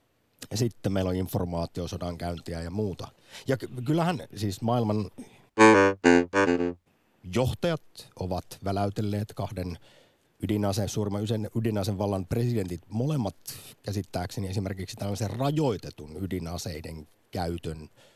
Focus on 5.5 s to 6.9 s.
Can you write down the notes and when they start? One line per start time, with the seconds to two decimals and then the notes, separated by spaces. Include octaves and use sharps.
5.59 A2
5.74 G2
6.05 F2
6.34 G2
6.46 F2
6.58 F2